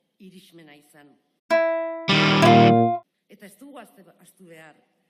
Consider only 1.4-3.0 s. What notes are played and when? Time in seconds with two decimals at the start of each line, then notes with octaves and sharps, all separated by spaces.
1.51 E4
2.09 D#3 G3
2.42 A#2 E4 F4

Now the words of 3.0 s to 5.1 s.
Eta ez dugu azte, astu behar.